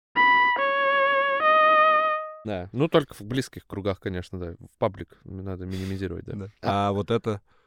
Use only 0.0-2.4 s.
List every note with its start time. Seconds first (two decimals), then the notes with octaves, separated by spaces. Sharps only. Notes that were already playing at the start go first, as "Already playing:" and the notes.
0.17 B5
0.59 C#5
1.43 D#5